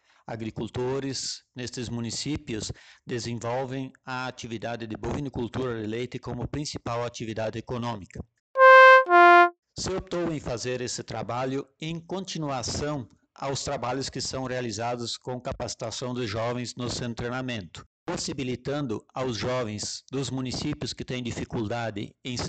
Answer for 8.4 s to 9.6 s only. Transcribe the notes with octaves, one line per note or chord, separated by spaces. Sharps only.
C5
F4